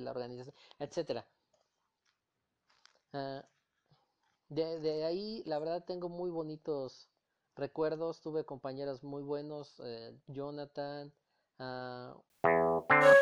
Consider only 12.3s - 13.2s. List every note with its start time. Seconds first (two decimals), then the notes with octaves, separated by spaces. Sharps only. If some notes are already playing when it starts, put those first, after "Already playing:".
12.44 E2
12.90 D3 C4
13.03 C#5